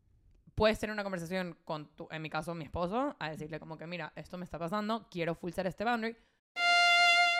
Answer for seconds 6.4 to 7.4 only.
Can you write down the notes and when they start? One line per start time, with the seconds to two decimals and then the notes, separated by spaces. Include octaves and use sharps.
6.59 F5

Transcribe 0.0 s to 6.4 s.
puedes tener una conversación con tu, en mi caso, mi esposo, a decirle como que, mira, esto me está pasando, quiero full set este boundary.